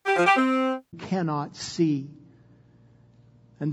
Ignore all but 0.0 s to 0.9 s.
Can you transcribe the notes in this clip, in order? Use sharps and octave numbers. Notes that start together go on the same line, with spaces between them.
G4
F3
G4
C4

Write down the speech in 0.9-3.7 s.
cannot see. And